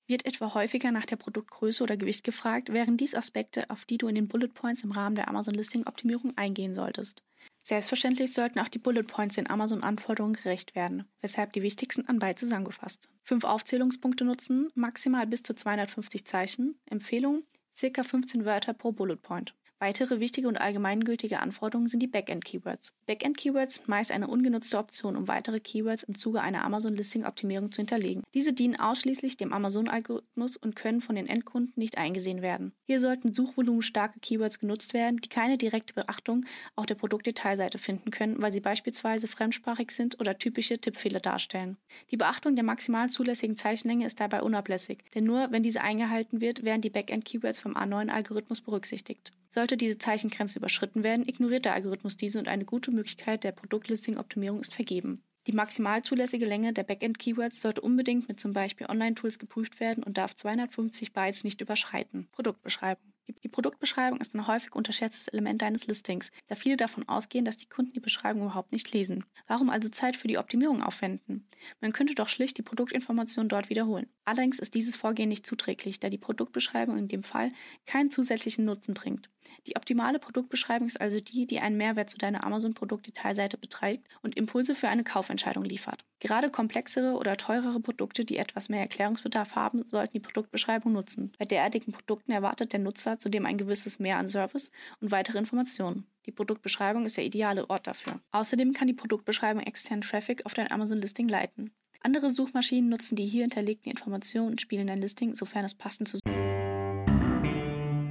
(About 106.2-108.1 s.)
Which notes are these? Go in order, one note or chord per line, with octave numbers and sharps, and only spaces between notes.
G2
C#2
B1
D3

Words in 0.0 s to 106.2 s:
Wird etwa häufiger nach der Produktgröße oder Gewicht gefragt, wären dies Aspekte, auf die du in den Bullet Points im Rahmen der Amazon Listing Optimierung eingehen solltest. Selbstverständlich sollten auch die Bullet Points den Amazon-Anforderungen gerecht werden, weshalb die wichtigsten anbei zusammengefasst. Fünf Aufzählungspunkte nutzen, maximal bis zu 250 Zeichen. Empfehlung, circa 15 Wörter pro Bullet Point. Weitere wichtige und allgemeingültige Anforderungen sind die Backend-Keywords. Backend-Keywords meist eine ungenutzte Option, um weitere Keywords im Zuge einer Amazon-Listing-Optimierung zu hinterlegen. Diese dienen ausschließlich dem Amazon-Algorithmus und können von den Endkunden nicht eingesehen werden. Hier sollten suchvolumenstarke Keywords genutzt werden, die keine direkte Beachtung auf der Produktdetailseite finden können, weil sie beispielsweise fremdsprachig sind oder typische Tippfehler darstellen. Die Beachtung der maximal zulässigen Zeichenlänge ist dabei unablässig, denn nur wenn diese eingehalten wird, werden die Backend-Keywords vom A9-Algorithmus berücksichtigt. Sollte diese Zeichengrenze überschritten werden, ignoriert der Algorithmus diese und eine gute Möglichkeit der Produktlisting-Optimierung ist vergeben. Die maximal zulässige Länge der Backend-Keywords sollte unbedingt mit zum Beispiel Online-Tools geprüft werden und darf 250 Bytes nicht überschreiten. Produktbeschreibung. Die Produktbeschreibung ist ein häufig unterschätztes Element deines Listings, da viele davon ausgehen, dass die Kunden die Beschreibung überhaupt nicht lesen. Warum also Zeit für die Optimierung aufwenden? Man könnte doch schlicht die Produktinformation dort wiederholen. Allerdings ist dieses Vorgehen nicht zuträglich, da die Produktbeschreibung in dem Fall keinen zusätzlichen Nutzen bringt. Die optimale Produktbeschreibung ist also die, die einen Mehrwert zu deiner Amazon-Produktdetailseite betreibt und Impulse für eine Kaufentscheidung liefert. Gerade komplexere oder teurere Produkte, die etwas mehr Erklärungsbedarf haben, sollten die Produktbeschreibung nutzen. Bei derartigen Produkten erwartet der Nutzer zudem ein gewisses Mehr an Service und weitere Informationen. Die Produktbeschreibung ist der ideale Ort dafür. Außerdem kann die Produktbeschreibung externen Traffic auf dein Amazon-Listing leiten. Andere Suchmaschinen nutzen die hier hinterlegten Informationen und spielen dein Listing, sofern es passend zur